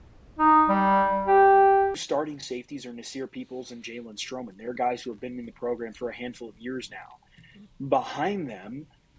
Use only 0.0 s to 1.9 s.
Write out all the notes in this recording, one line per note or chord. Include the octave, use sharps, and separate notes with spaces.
D#4
G3
G4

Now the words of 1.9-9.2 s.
starting safeties are Nasir Peoples and Jalen Stroman. They're guys who have been in the program for a handful of years now. Behind them